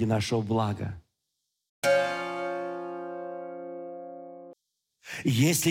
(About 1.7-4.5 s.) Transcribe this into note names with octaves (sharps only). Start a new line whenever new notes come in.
F3 C#4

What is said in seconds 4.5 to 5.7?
Если